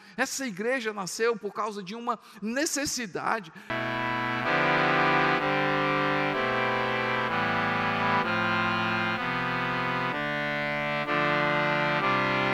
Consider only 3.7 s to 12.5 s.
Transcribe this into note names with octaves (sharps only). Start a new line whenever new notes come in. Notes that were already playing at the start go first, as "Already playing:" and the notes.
Already playing: B2 A3 E4
D3 F3 B3 E4 G4
D3 G3 C4
B2 A3 C4 E4 G4
A2 E3 G3 B3
A2 F3 C4 F4
C3 F3 B3
D3 A3 D4
D3 F3 A3 D4
C3 G3 D4 F4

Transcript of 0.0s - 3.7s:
Essa igreja nasceu por causa de uma necessidade,